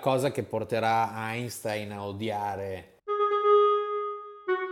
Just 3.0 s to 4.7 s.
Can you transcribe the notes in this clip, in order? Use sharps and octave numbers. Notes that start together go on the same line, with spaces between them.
G#4
G#4
G#4
G#4
F#4